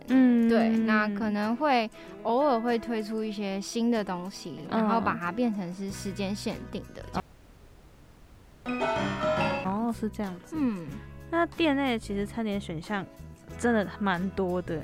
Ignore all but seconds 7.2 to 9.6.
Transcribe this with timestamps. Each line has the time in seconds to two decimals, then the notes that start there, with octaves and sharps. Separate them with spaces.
8.66 B3 D#7
8.80 G4 A4 E5 A5 A#5 F#6
8.96 C2 G2
9.19 F1 D#5 E6
9.37 G#1 F#3 C#4 G#5 A#5 E7
9.50 C#5